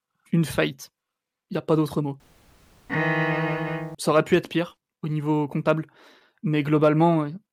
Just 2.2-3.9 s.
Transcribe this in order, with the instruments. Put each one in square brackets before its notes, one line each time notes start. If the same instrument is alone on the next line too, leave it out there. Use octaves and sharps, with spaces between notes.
[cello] D#3 E3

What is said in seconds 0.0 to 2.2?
une fight. Il n'y a pas d'autre mot.